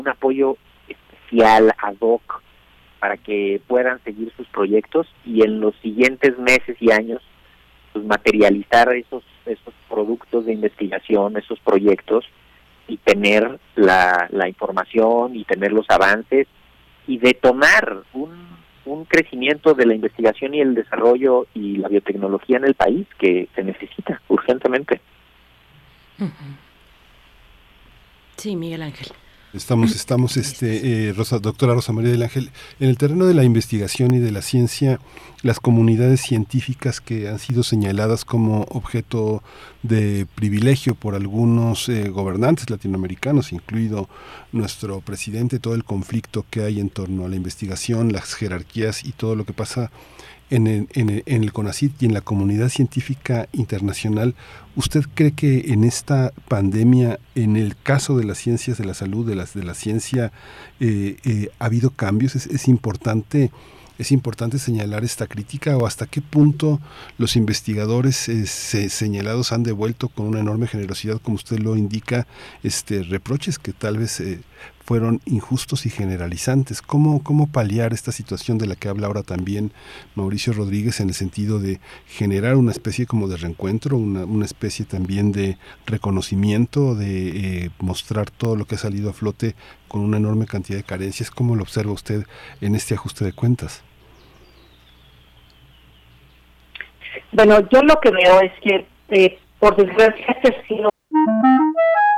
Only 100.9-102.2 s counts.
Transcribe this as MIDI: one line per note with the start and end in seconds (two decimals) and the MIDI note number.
101.14 101.24 63
101.27 101.42 57
101.43 101.56 60
101.59 101.70 63
101.77 101.91 76
101.96 102.13 80